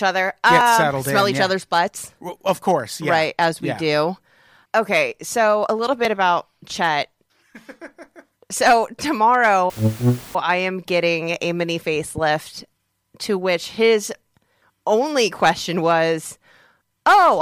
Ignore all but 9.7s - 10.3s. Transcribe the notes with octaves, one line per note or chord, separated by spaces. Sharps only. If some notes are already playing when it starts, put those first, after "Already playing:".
A2
B2